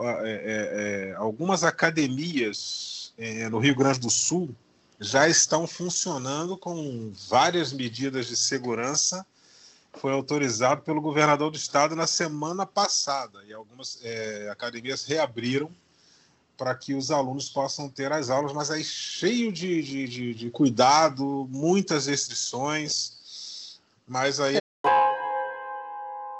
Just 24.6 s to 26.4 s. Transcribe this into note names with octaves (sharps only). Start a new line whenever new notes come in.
C5 G#5 A#5 B5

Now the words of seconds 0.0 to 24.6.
é, é, algumas academias no Rio Grande do Sul já estão funcionando com várias medidas de segurança foi autorizado pelo governador do estado na semana passada e algumas academias reabriram para que os alunos possam ter as aulas, mas aí cheio de, de, de, de cuidado, muitas restrições, mas aí é.